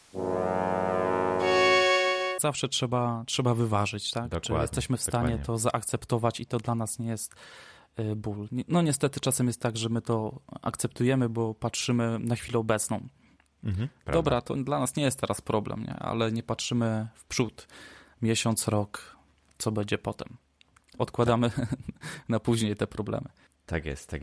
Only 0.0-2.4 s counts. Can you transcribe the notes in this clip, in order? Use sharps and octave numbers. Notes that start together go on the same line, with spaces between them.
A1 F#2
F#4 C#5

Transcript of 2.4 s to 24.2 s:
zawsze trzeba, trzeba wyważyć, tak? Czy jesteśmy w stanie dokładnie. to zaakceptować i to dla nas nie jest y, ból. No niestety czasem jest tak, że my to akceptujemy, bo patrzymy na chwilę obecną. Mhm, Dobra, to dla nas nie jest teraz problem, nie? ale nie patrzymy w przód. Miesiąc, rok, co będzie potem. Odkładamy na później te problemy. Tak jest, tak